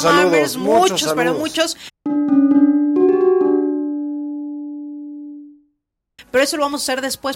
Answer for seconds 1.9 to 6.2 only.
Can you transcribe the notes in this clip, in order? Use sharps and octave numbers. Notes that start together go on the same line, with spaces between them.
D4
C#4
D4
F#4
G4
F#4
D4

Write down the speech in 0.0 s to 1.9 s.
saludos, Mamers, muchos muchos, pero muchos.